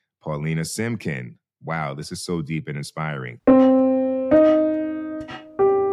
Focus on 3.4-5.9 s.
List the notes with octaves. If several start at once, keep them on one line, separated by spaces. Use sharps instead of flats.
C4
D#4
G4